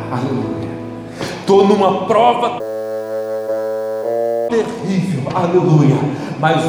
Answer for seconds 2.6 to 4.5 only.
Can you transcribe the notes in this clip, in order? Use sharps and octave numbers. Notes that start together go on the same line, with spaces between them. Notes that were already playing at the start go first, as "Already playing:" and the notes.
Already playing: A2
A2
A#2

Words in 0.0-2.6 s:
Aleluia. Estou numa prova